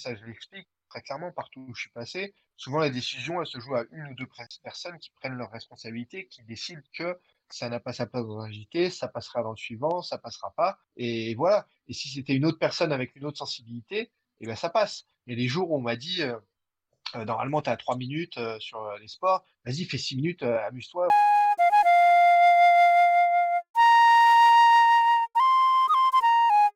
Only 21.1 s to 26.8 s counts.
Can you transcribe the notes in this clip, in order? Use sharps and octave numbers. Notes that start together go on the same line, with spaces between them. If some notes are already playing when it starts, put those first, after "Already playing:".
Already playing: G#5
F5
G#5
F5
A#5
A#5
C6
D#6
C6
C6
A#5
G#5